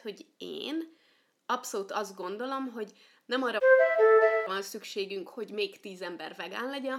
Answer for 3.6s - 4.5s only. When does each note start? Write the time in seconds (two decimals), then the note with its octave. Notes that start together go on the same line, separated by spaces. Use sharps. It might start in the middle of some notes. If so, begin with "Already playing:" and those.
3.62 C5
3.79 E5
3.99 A4
4.21 E5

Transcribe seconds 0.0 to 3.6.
hogy én abszolút azt gondolom, hogy nem arra